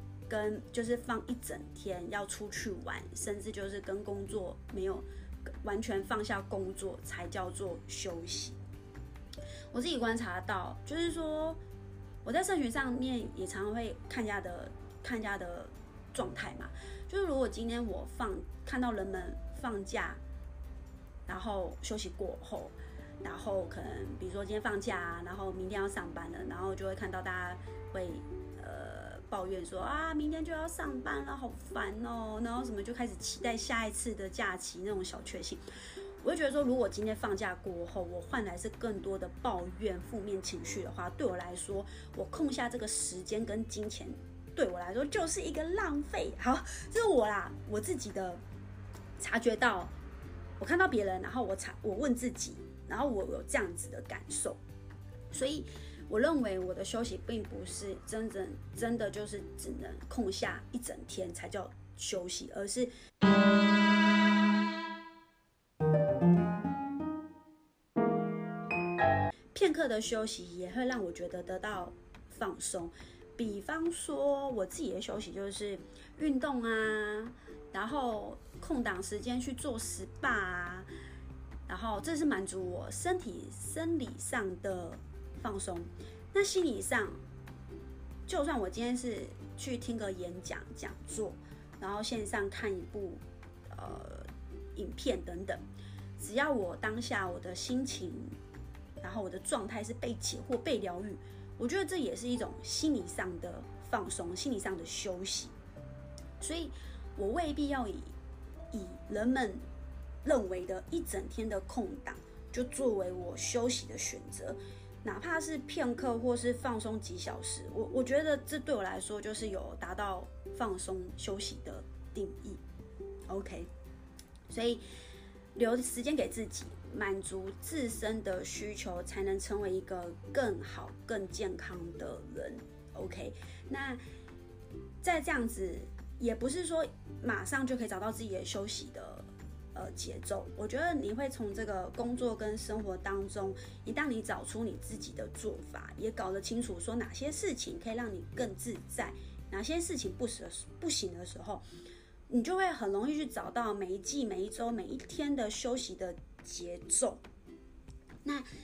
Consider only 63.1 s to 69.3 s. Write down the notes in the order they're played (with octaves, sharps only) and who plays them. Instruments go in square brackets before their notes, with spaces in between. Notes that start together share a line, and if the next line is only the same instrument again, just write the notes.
[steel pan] G3 [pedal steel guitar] G#3 [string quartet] E4
[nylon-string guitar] D#3
D5
C3
F3
G#3
C#4
D#4
[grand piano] E3 G#3 A#3
F3 D#7
G1 E5 G5 G#5 G#6 A#6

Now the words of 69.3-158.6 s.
片刻的休息也会让我觉得得到。放松，比方说我自己的休息就是运动啊，然后空档时间去做 SPA 啊，然后这是满足我身体生理上的放松。那心理上，就算我今天是去听个演讲讲座，然后线上看一部呃影片等等，只要我当下我的心情，然后我的状态是被解惑、被疗愈。我觉得这也是一种心理上的放松，心理上的休息，所以我未必要以以人们认为的一整天的空档就作为我休息的选择，哪怕是片刻或是放松几小时，我我觉得这对我来说就是有达到放松休息的定义。OK，所以留时间给自己，满足自身的需求，才能成为一个更好、更健康的人。OK，那在这样子，也不是说马上就可以找到自己的休息的呃节奏。我觉得你会从这个工作跟生活当中，一旦你找出你自己的做法，也搞得清楚说哪些事情可以让你更自在，哪些事情不时不行的时候，你就会很容易去找到每一季、每一周、每一天的休息的节奏。那